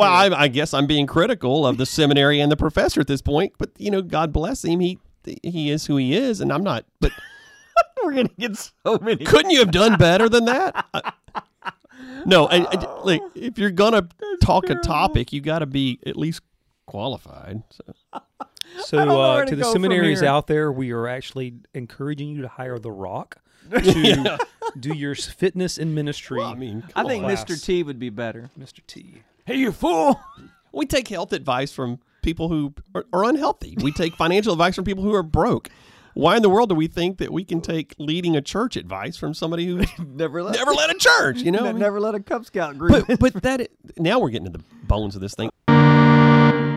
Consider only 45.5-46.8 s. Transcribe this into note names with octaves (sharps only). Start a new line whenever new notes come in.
D3 A#3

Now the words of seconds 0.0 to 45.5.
well, I, I guess I'm being critical of the seminary and the professor at this point. But you know, God bless him. He he is who he is, and I'm not. But we're gonna get so many. couldn't you have done better than that? I- no, I, I- like if you're gonna talk a topic, you got to be at least qualified. So, So, uh, to to the seminaries out there, we are actually encouraging you to hire The Rock to do your fitness and ministry. well, I mean, I think on. Mr. T would be better. Mr. T. Hey, you fool! we take health advice from people who are, are unhealthy. We take financial advice from people who are broke. Why in the world do we think that we can take leading a church advice from somebody who Never let. never led a church? You know, mean, never let a Cub Scout group. but but that now we're getting to the bones of this thing.